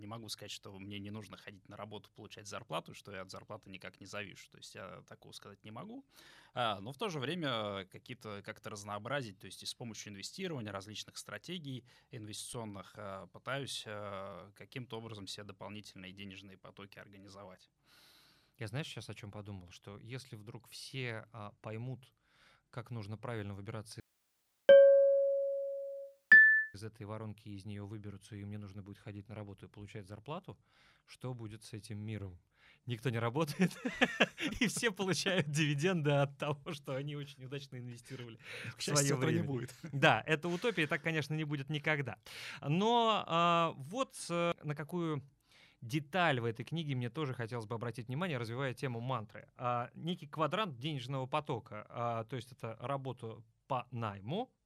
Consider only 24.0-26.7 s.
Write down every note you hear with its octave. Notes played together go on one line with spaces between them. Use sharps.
C#5
A6